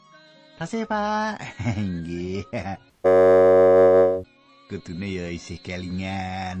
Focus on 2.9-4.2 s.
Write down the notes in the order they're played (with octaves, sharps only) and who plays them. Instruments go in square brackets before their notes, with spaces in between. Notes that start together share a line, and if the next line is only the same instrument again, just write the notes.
[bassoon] F#2